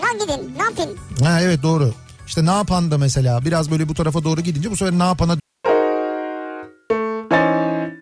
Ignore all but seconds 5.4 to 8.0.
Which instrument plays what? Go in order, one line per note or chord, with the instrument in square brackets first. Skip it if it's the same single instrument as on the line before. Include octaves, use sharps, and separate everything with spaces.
[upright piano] D#4 F#4 G#4 A#4 C5
A3
E3 C#4 D#4 C5 G#5 A6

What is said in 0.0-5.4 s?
Ne gidin ne yapayım? Ha evet doğru. İşte ne yapan da mesela biraz böyle bu tarafa doğru gidince bu sefer ne yapana